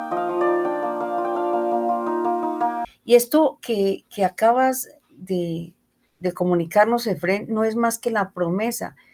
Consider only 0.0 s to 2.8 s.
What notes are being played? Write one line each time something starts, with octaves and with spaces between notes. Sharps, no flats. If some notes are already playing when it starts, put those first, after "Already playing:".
Already playing: A#3 D#4 G5
F3 D#5
F5
F3
D5
D#4
D4 G5
A#3
A#3 F5
F4
G5
D4 F5
A#3
A#3
F4
D#4
A#3
D#4
A#3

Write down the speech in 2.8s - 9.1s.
Y esto que, acabas de, de comunicarnos, Efren, no es más que la promesa